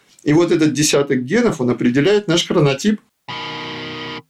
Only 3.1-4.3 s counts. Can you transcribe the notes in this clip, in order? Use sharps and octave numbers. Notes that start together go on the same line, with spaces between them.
B2 D#3